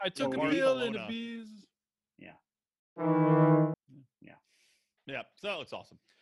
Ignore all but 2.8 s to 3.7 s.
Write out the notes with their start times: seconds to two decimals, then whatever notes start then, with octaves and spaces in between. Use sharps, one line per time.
2.98 D#3 E3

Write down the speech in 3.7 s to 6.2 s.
Yeah, so that looks awesome.